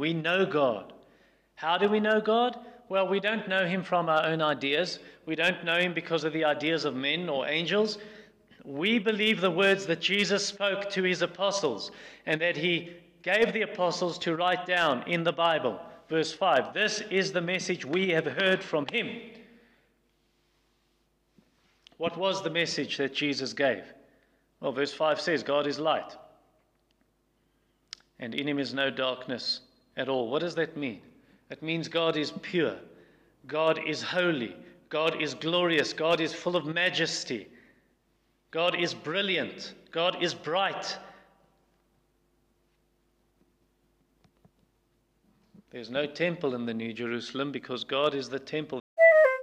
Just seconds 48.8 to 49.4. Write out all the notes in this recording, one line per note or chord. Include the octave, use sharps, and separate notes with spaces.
E5
D#5
C5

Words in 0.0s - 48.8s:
We know God. How do we know God? Well, we don't know him from our own ideas. We don't know him because of the ideas of men or angels. We believe the words that Jesus spoke to his apostles and that he gave the apostles to write down in the Bible. Verse 5 This is the message we have heard from him. What was the message that Jesus gave? Well, verse 5 says, God is light and in him is no darkness at all. What does that mean? It means God is pure, God is holy, God is glorious, God is full of majesty, God is brilliant, God is bright. There's no temple in the New Jerusalem because God is the temple.